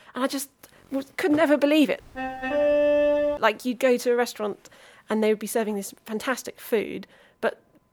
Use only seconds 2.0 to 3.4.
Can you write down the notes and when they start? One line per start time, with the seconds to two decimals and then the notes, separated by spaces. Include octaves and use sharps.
2.16 C4
2.42 C4
2.50 D4